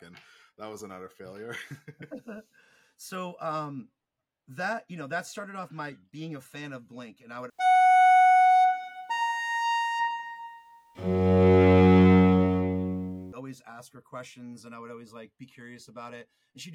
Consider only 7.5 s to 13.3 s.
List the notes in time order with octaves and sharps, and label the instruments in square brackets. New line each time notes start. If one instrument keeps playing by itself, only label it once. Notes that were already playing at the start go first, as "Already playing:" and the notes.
[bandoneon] F#5
A#5
[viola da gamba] F#2 F#3